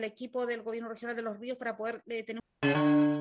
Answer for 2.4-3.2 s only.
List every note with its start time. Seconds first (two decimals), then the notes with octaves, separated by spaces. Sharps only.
2.63 C#3
2.75 D3